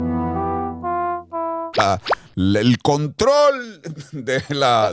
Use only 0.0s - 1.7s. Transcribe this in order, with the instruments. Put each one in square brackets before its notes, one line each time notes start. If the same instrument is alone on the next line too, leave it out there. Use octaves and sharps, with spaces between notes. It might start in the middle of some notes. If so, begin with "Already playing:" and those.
Already playing: [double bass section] F2 E3 B3
[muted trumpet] G4
F4
E4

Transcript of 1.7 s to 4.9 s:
el control de la,